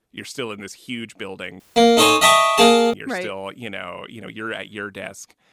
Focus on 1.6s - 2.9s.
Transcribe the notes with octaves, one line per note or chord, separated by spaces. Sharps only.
A#3
D#4 A4 C5 C#5 G#5 A#5
D#5 E5 G5 A5 A#5 C#6
A#3 G#4 A5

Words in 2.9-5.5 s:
You're right. still you know you know you're at your desk